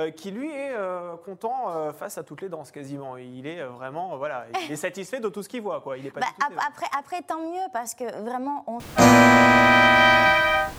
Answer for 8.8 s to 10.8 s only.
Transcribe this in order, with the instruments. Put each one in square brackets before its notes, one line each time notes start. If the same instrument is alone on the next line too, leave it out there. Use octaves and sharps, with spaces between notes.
[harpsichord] A#2 B3 D4 [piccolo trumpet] E4 [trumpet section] D#5 G5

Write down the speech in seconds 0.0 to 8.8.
euh, qui lui est euh, content euh, face à toutes les danses quasiment. Il est euh, vraiment, euh, voilà, il est satisfait de tout ce qu'il voit, quoi. Il est pas Bah, du tout ap- après, après, tant mieux, parce que vraiment, on